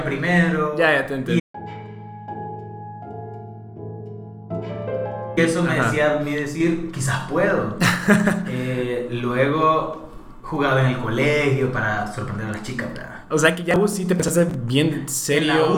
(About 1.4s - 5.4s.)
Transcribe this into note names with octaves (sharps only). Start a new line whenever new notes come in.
A2 E3 G#3 G#5
A2 E3 G#3 G#5
A2 E3 G#3 F5
A2 E3 G#3
A2 F3 G#3 E5
D5
C5
G#5